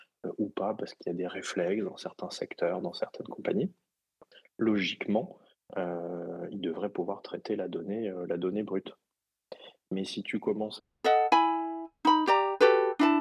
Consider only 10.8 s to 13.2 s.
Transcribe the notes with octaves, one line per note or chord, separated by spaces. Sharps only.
A4 D#5 F#5
E4 G#5 B5
D#4 B5
G4 D5 A#5
F#4 G4 A4 B4
D4 E4 A5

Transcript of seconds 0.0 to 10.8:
euh, ou pas, parce qu'il y a des réflexes dans certains secteurs, dans certaines compagnies. Logiquement, il devrait pouvoir traiter la donnée, la donnée brute. Mais si tu commences